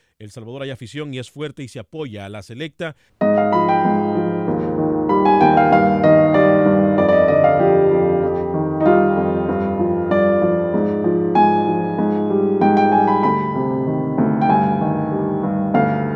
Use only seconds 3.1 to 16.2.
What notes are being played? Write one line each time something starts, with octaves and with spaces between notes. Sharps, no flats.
G#2 D#5
F5
F3 B5
G5
G#2
F3
D#2
D#3
G3 B5
G#5
D#2 G5
F5
G2 F5
D#3 D#5
G3 D5
G2
F2 D5
D5
D#5
D3 D#5
F5
F3 G4
F2
F2
D#3
D#4
G3 F4
F2
G2
F3
G2 D5
F3
G#2
F3
G#2 G#5
F3
G#2
G3
G#2 G5
G5
G3 G#5
B5
D2 B5
C3
D#3
D2
G5
G2 G#5
D#3
G3
G2
D2 F5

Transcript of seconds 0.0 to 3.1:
El Salvador hay afición y es fuerte y se apoya a la selecta